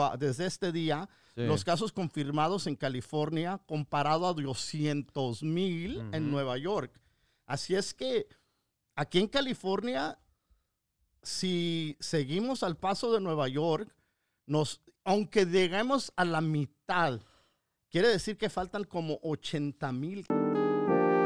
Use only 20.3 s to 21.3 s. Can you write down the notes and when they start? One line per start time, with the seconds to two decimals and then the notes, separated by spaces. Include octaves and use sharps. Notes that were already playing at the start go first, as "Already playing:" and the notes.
Already playing: D#3 G3 B3 D4 A4
20.55 G#4
20.87 F3 A#3 D4 G4